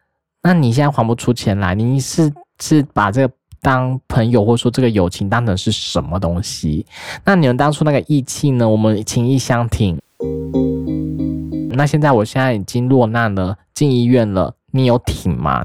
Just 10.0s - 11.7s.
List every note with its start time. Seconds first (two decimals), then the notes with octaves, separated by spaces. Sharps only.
10.20 D#2 D#3 C4 G4 A#4
10.54 D#2 D#3 C4 G4 A#4
10.87 D#2 D#3 C4 D#4
11.19 D#2 D#3 C4 D#4
11.52 D#3 C4 D#4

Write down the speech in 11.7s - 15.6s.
那现在我现在已经落难了，进医院了，你有挺吗？